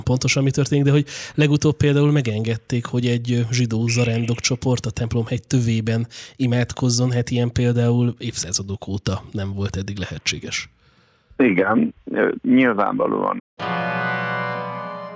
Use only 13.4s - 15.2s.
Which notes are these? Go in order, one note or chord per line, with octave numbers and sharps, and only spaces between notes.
B2 F3 F#3 G#3 B3 D5 C6